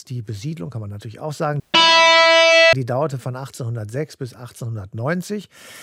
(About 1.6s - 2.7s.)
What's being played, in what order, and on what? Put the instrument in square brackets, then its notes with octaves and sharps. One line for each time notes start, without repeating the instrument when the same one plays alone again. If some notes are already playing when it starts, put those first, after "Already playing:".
[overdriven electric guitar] E4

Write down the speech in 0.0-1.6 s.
Die Besiedlung kann man natürlich auch sagen.